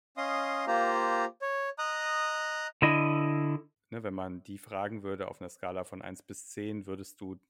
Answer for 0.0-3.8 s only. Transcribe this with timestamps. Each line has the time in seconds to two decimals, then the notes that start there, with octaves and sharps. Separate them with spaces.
0.17 C#4 D#5 F5 C6 D#6
0.67 A#3 F4 G4 C5 A#5
1.42 C#5
1.79 D#5 A#5 D#6 F#6
2.82 D3 E4 D#5